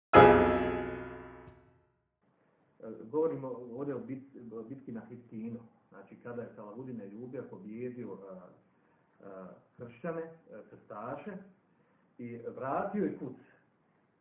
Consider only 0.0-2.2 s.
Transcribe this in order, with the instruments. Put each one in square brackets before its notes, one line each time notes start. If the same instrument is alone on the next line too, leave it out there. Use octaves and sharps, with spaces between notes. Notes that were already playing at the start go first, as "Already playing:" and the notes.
[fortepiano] B1 F2 F3 G#4 G#5 E6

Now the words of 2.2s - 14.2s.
E, govorimo ovdje o, bit, bitki na Histinu, znači kada je Salahudin Ljubija pobjedio e, e, kršćane, krstaše i vratio je kuc.